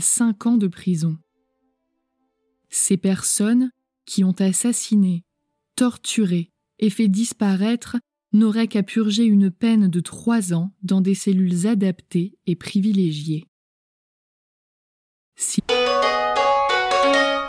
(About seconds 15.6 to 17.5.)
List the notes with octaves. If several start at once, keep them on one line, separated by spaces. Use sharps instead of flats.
B3 B4
C#5
G#4 D#5
G#4 C#5
F#4 B4
C#5
C#4
D#5